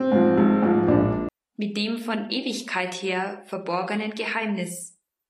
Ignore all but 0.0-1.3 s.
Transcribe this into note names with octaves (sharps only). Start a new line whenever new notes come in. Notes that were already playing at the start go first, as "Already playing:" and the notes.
Already playing: C4
G#2 F3
G#1
G#2 F3
A#1 D4